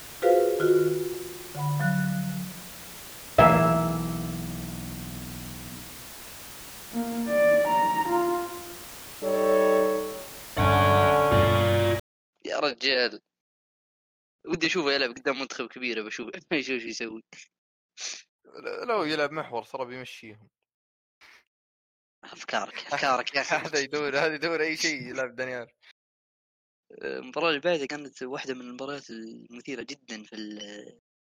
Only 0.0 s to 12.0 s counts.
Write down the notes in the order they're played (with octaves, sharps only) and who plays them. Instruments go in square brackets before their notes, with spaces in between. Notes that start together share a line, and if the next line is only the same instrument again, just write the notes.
[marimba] F4 F#4 G#4 B4 C5 F5
D#3 F4 F#4
D3 F#5 B5
F3 F#3 F#6
[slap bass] B1 [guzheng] E3 A#3 [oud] E5
[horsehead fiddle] A#3
D5
A#5
F4
[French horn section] G3 D#4 A4 C#5
[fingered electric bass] A#1 G2 [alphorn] D3 [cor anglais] C#4 [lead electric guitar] F#5 G#5
[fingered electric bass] A#1 G2 B2 [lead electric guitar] F4 D5